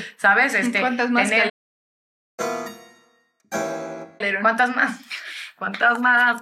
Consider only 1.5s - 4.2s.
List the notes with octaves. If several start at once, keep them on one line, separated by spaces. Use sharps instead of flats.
B2 E3 A#3 B3 F4
A#5
D#2 E3 C#4 G5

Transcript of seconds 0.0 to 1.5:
¿sabes? Este, ¿Cuántas más?